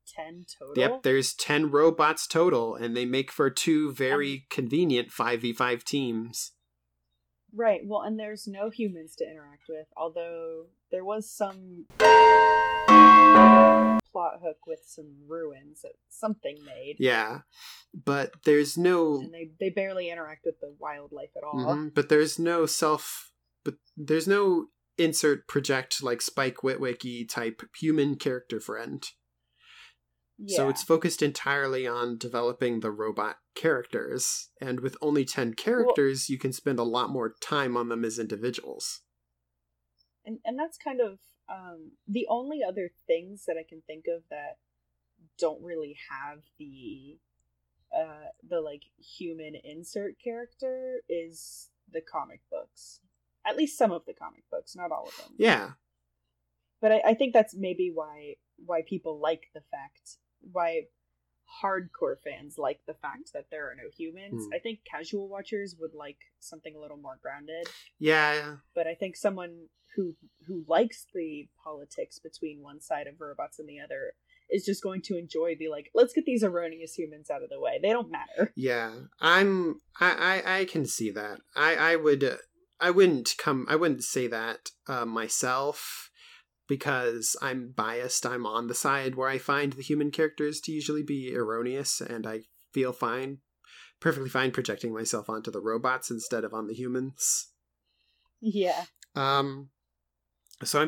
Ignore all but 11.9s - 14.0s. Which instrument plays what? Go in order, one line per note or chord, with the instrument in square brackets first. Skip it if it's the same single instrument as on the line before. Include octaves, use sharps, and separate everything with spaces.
[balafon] A4 D#5 [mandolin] C5 A#5
[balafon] A3 D#4 [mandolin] C5 E5 [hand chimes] C#6
[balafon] A3 C#5 B5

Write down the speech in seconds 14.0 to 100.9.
plot hook with some ruins that something made. Yeah, but there's no. And they, they barely interact with the wildlife at all. Mhm, But there's no self. But there's no insert project like Spike Witwicky type human character friend. Yeah. So it's focused entirely on developing the robot characters. And with only 10 characters, you can spend a lot more time on them as individuals. and and that's kind of um, the only other things that I can think of that don't really have the uh, the like human insert character is the comic books. At least some of the comic books, not all of them. Yeah. But I, I think that's maybe why why people like the fact why hardcore fans like the fact that there are no humans. Hmm. I think casual watchers would like something a little more grounded. Yeah. but I think someone who who likes the politics between one side of robots and the other is just going to enjoy the like let's get these erroneous humans out of the way. They don't matter. Yeah. I'm I I, I can see that. I I would uh, I wouldn't come I wouldn't say that uh, myself because I'm biased. I'm on the side where I find the human characters to usually be erroneous and I feel fine perfectly fine projecting myself onto the robots instead of on the humans. Yeah. Um, so I'm